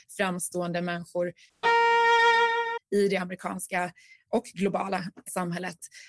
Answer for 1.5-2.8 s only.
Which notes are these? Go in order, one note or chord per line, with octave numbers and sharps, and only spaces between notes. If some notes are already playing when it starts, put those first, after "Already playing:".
A#4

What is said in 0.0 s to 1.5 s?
framstående människor